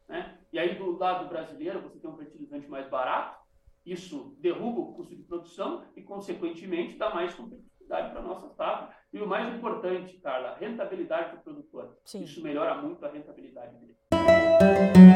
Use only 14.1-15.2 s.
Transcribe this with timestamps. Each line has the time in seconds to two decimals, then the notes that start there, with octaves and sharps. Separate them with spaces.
14.12 E4
14.28 E5
14.60 G3
14.76 C5
14.95 F#3